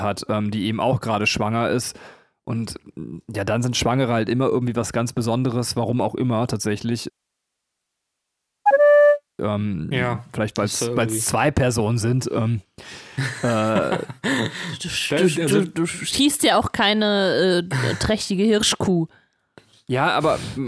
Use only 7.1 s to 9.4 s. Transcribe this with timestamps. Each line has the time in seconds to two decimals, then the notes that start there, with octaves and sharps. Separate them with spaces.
8.66 G#5
8.72 C#5
8.78 D5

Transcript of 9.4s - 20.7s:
Ähm, ja. Vielleicht weil es zwei Personen sind. Ähm, äh, du, du, du, du, schießt ja auch keine äh, trächtige Hirschkuh. Ja, aber